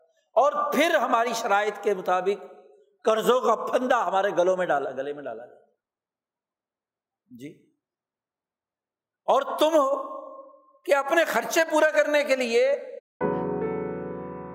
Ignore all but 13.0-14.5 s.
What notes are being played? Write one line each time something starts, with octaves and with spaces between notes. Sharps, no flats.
E2 C#3 F#3 B4
A4